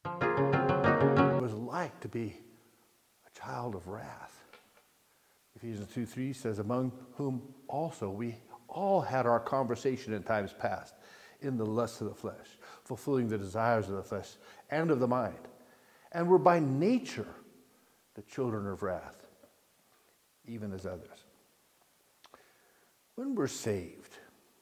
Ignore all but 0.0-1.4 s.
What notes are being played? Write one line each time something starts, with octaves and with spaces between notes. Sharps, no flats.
F3
A#3 F4 G#4
C#3
F#3 C4 F4
F#3
A#3 D#4 F#4
C#3
F#3 C#4